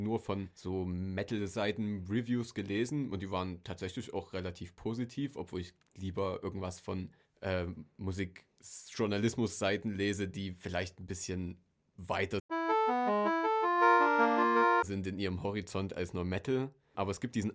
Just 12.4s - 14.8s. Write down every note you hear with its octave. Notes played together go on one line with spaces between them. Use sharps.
E4
A4
B3
G#3
E4
A4
F4
A#4
D4
A#3
F4
A#4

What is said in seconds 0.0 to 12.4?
nur von so Metal-Seiten Reviews gelesen und die waren tatsächlich auch relativ positiv, obwohl ich lieber irgendwas von ähm, Musikjournalismus-Seiten lese, die vielleicht ein bisschen weiter